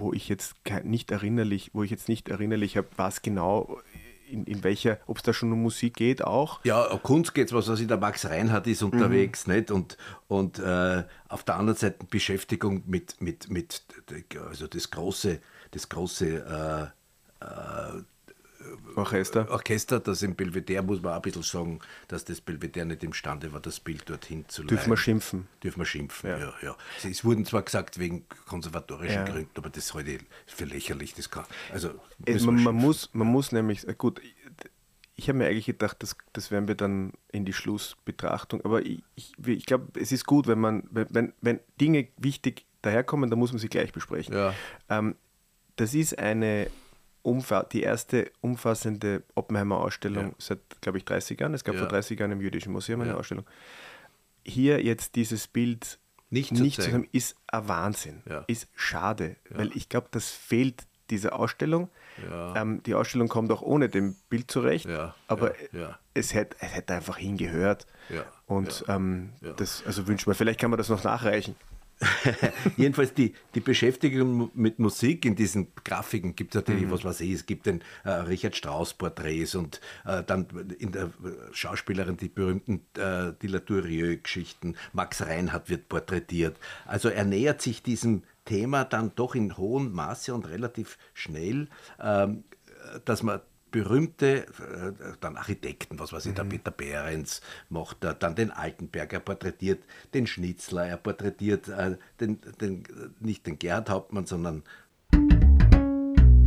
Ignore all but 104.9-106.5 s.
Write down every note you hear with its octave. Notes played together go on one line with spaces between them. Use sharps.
D4
A1
C#2
A1
C#4
B1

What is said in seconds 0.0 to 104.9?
wo ich jetzt nicht erinnerlich, wo ich jetzt nicht erinnerlich habe, was genau in, in welcher, ob es da schon um Musik geht auch. Ja, Kunst geht es, was weiß ich, der Max Reinhardt ist unterwegs, mhm. nicht? Und, und äh, auf der anderen Seite Beschäftigung mit, mit, mit also das große, das große äh, äh, Orchester. Orchester, das im Belvedere muss man auch ein bisschen sagen, dass das Belvedere nicht imstande war, das Bild dorthin zu leiten. Dürfen wir schimpfen? Dürfen wir schimpfen, ja. ja, ja. Es wurden zwar gesagt wegen konservatorischen ja. Gründen, aber das halte ich für lächerlich. Das kann, also man, man, muss, man muss nämlich, gut, ich habe mir eigentlich gedacht, das, das werden wir dann in die Schlussbetrachtung, aber ich, ich, ich glaube, es ist gut, wenn man, wenn, wenn Dinge wichtig daherkommen, dann muss man sie gleich besprechen. Ja. Ähm, das ist eine die erste umfassende Oppenheimer-Ausstellung ja. seit, glaube ich, 30 Jahren. Es gab ja. vor 30 Jahren im Jüdischen Museum eine ja. Ausstellung. Hier jetzt dieses Bild nicht, nicht zu, zeigen, ist ein Wahnsinn. Ist schade, weil ich glaube, das fehlt dieser Ausstellung. Ähm, die Ausstellung kommt auch ohne dem Bild zurecht, aber Es, hätte, es hätte einfach hingehört. Und ähm, das, also wünschen wir, vielleicht kann man das noch nachreichen. Jedenfalls die, die Beschäftigung mit Musik in diesen Grafiken gibt es natürlich, mhm. was weiß ich, es gibt den äh, Richard Strauss Porträts und äh, dann in der Schauspielerin die berühmten äh, Dilaturieux-Geschichten, Max Reinhardt wird porträtiert. Also er nähert sich diesem Thema dann doch in hohem Maße und relativ schnell, ähm, dass man berühmte, äh, dann Architekten, was weiß ich, mhm. der Peter Behrens macht er, dann den Altenberg, er porträtiert den Schnitzler, er porträtiert äh, den, den, nicht den Gerhard Hauptmann, sondern